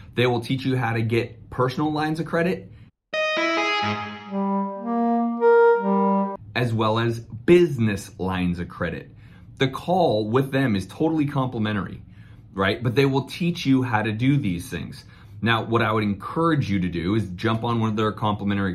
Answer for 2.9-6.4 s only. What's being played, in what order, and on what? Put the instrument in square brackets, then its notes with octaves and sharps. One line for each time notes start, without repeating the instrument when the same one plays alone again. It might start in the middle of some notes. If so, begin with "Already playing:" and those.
[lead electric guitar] D#5
E4
G#4
G#2
[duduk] G3
A#3
A#4
G3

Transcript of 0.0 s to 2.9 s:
They will teach you how to get personal lines of credit